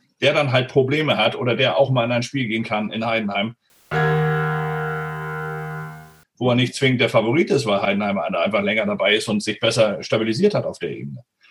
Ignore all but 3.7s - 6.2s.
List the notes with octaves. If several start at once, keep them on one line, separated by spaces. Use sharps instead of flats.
D#2 G4 A#4 F#5 G#6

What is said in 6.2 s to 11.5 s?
wo er nicht zwingend der Favorit ist, weil Heidenheim einfach länger dabei ist und sich besser stabilisiert hat auf der Ebene.